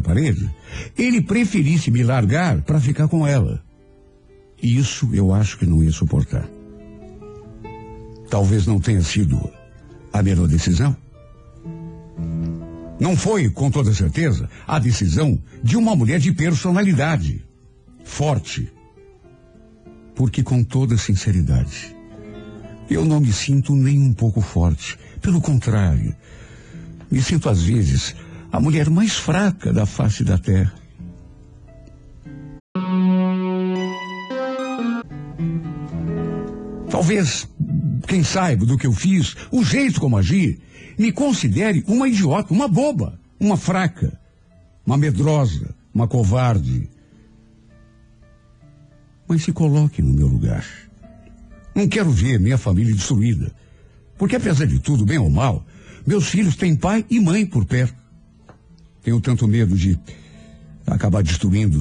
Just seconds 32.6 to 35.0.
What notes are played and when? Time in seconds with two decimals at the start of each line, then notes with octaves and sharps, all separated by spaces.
32.75 F#3
33.76 B5
34.30 C4
34.59 D#6
34.78 A#3